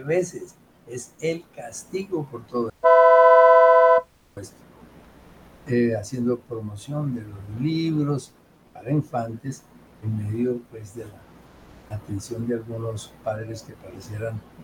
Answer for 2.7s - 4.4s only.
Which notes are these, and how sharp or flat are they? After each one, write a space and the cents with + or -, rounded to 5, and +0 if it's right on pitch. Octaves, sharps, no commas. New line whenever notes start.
B4 +40 E5 +0 B5 +15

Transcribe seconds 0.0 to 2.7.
veces. Es el castigo por todo